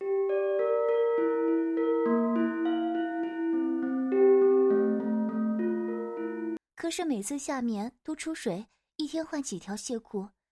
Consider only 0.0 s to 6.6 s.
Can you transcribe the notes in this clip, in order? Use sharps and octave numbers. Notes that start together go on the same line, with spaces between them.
G4
D5
A#4
A#4
E4
E4
A#4
A#3
E4
F5
E4
E4
C4
C4
G4
C4
A3
A3
A3
F4
A#4
E4